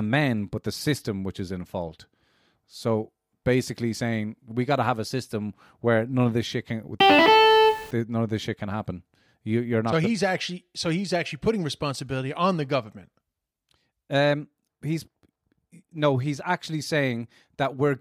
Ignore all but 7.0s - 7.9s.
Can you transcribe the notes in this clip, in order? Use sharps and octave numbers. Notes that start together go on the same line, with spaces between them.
G4
D4
E4
A4